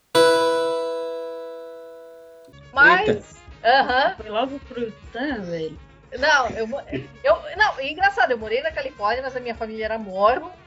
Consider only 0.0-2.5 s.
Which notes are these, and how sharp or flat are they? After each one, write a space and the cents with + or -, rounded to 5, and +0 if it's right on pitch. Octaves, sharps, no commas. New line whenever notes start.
E4 +0 B4 +0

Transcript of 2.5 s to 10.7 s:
Mas. Aham. foi logo pro Tan, velho. Não, eu, eu. Não, é engraçado, eu morei na Califórnia, mas a minha família era mormon.